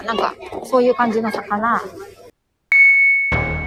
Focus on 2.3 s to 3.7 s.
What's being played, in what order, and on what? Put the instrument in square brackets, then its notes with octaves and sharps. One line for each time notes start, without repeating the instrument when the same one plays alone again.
[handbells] C#7
[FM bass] D#1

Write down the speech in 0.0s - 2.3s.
なんか、そういう感じの魚、